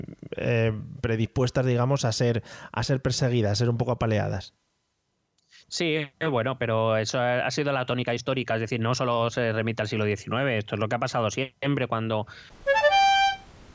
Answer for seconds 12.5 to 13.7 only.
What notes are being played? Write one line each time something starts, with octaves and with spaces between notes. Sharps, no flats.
C#5
A5
D5
G5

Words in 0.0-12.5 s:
eh, predispuestas, digamos, a ser, a ser perseguidas, a ser un poco apaleadas. Sí, bueno, pero eso ha sido la tónica histórica, es decir, no solo se remite al siglo XIX, esto es lo que ha pasado siempre cuando,